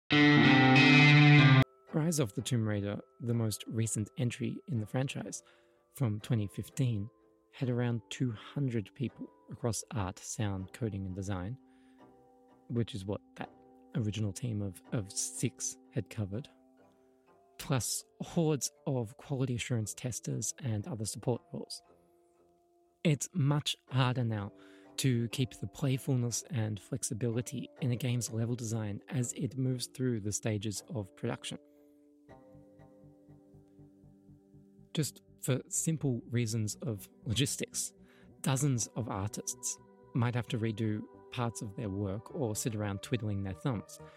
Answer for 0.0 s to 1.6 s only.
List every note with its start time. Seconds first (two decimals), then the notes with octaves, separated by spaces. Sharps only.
0.12 D3
0.37 A#2
0.44 C3
0.76 D3
1.38 C3